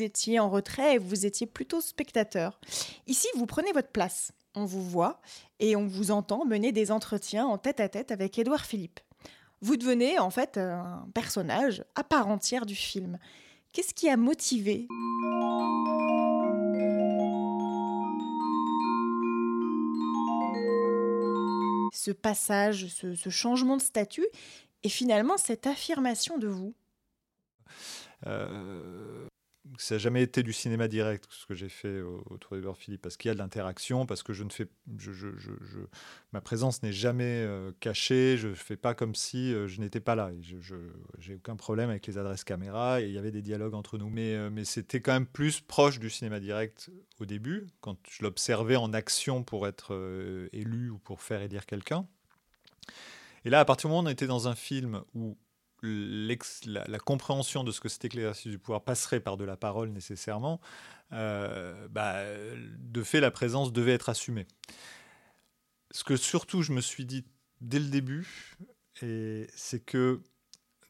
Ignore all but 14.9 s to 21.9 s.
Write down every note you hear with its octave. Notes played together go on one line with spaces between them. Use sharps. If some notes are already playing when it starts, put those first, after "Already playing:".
Already playing: A#3 F4 C6
C6
A#3 F4 D#5
F5
G#5
A#5
A#3 D#4 C6
D#5
A#3 D#4 D#5
F5
D#5
G#3 F4
C5
G#3 F4 D#5
D#5
F5
F5
G#3 F4 G#5
A#5
G#3 F4 G#5
A#5
G#5
A#5
A#3 D#4
A#5
A#3 D#4 C6
A#5
A#5
A#3 F4 C6
A#3 F4
A#3 D#4
C6
A#3 D#4 A#5
G#5
F5
G#3 F4 C5
A#4
C6
G#3 F4
G#3 F4 C6
A#5
C6
G#3 F4 A#5